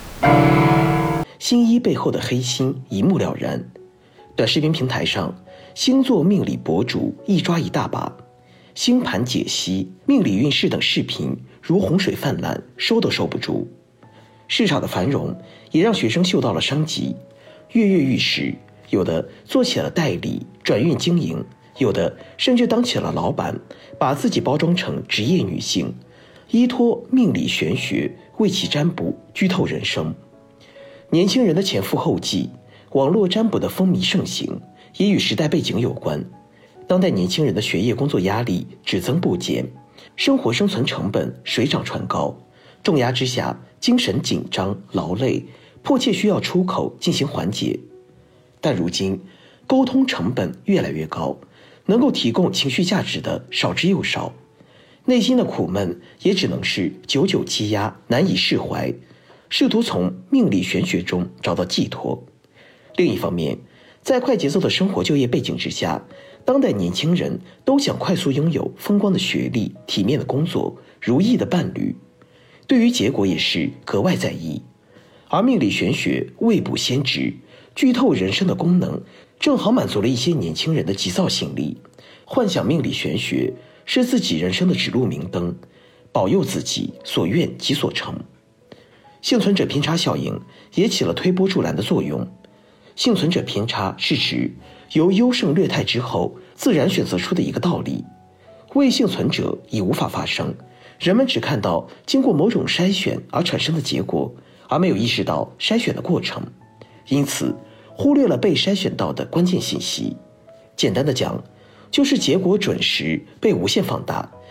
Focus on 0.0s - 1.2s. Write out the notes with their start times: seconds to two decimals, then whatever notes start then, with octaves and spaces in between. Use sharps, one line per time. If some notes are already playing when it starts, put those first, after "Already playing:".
0.23 C2 D3 E3 F#3 D4 F5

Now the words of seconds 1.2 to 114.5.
新衣背后的黑心一目了然。短视频平台上，星座命理博主一抓一大把，星盘解析、命理运势等视频如洪水泛滥，收都收不住。市场的繁荣也让学生嗅到了商机，跃跃欲试，有的做起了代理，转运经营。有的甚至当起了老板，把自己包装成职业女性，依托命理玄学为其占卜剧透人生。年轻人的前赴后继，网络占卜的风靡盛行，也与时代背景有关。当代年轻人的学业工作压力只增不减，生活生存成本水涨船高，重压之下，精神紧张劳累，迫切需要出口进行缓解。但如今，沟通成本越来越高。能够提供情绪价值的少之又少，内心的苦闷也只能是久久积压，难以释怀，试图从命理玄学中找到寄托。另一方面，在快节奏的生活就业背景之下，当代年轻人都想快速拥有风光的学历、体面的工作、如意的伴侣，对于结果也是格外在意。而命理玄学未卜先知，剧透人生的功能。正好满足了一些年轻人的急躁心理，幻想命理玄学是自己人生的指路明灯，保佑自己所愿即所成。幸存者偏差效应也起了推波助澜的作用。幸存者偏差是指由优胜劣汰之后自然选择出的一个道理，未幸存者已无法发生。人们只看到经过某种筛选而产生的结果，而没有意识到筛选的过程，因此。忽略了被筛选到的关键信息。简单的讲，就是结果准时被无限放大，